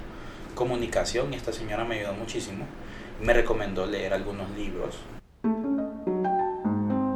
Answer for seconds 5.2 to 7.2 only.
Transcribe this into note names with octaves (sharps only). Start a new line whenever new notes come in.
A3
C#4
D#5
F#3
G5
A5
G#2
C4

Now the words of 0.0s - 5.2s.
comunicación y esta señora me ayudó muchísimo. Me recomendó leer algunos libros,